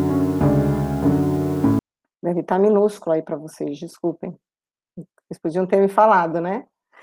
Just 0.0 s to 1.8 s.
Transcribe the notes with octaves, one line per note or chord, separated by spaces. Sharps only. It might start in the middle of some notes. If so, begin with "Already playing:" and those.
Already playing: F#2 D3 F#3
C#4
D2 C#3 G#3 D4
F#2 D3 F#3
A2 C#4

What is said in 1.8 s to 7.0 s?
Deve estar minúsculo aí para vocês, desculpem. Vocês podiam ter me falado, né?